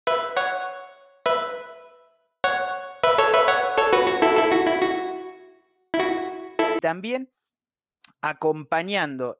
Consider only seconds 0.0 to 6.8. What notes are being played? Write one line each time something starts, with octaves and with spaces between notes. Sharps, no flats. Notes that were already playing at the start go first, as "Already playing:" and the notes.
B4 E5
C#5 F#5
B4 E5
C#5 F#5
B4 E5
A4 C#5
B4 E5
C#5 F#5
A4 C#5
F#4 B4
F#4
E4 A4
E4 A4
F#4
E4
F#4
E4
F#4
E4 A4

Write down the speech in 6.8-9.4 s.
también acompañando